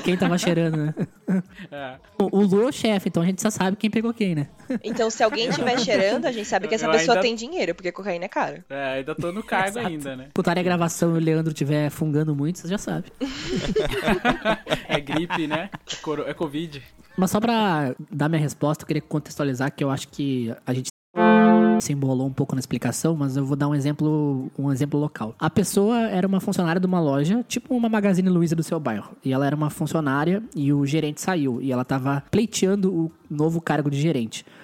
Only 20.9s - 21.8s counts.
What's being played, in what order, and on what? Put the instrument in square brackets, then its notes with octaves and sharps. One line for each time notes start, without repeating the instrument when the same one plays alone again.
[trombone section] F3 [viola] A3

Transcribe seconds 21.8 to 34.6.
se embolou um pouco na explicação, mas eu vou dar um exemplo, um exemplo local. A pessoa era uma funcionária de uma loja, tipo uma Magazine Luiza do seu bairro. E ela era uma funcionária e o gerente saiu. E ela tava pleiteando o novo cargo de gerente.